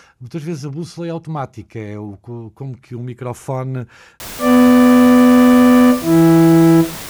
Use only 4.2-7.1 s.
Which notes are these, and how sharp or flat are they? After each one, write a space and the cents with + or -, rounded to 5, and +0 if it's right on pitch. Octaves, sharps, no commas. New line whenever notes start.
B3 +15 D5 +0
E3 +0 E4 +0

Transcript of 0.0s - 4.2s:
muitas vezes a bússola é automática, é o, como que o microfone